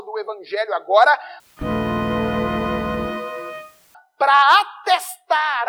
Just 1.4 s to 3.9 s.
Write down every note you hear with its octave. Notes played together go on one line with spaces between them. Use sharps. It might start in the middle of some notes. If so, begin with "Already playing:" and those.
D#1 A#1 A3 D4 F4 B4 D#5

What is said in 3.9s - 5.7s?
para atestar